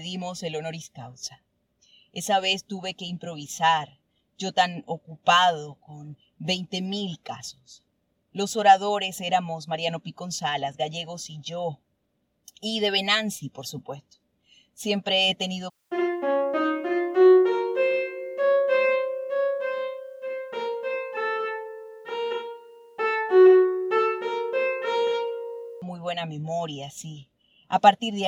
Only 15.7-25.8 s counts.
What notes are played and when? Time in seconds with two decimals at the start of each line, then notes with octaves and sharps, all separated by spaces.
15.92 F4
16.22 C#4
16.54 D#4
16.84 F4
17.15 F#4
17.46 A#4
17.76 C5
18.38 C#5
18.69 C5
19.30 C#5
19.61 C5
20.23 C5
20.53 A#4
20.83 C5
21.14 A4
22.07 A#4
22.99 A4
23.30 F#4
23.91 A4
24.22 A#4
24.53 C5
24.83 A#4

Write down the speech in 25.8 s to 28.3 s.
muy buena memoria, sí. A partir de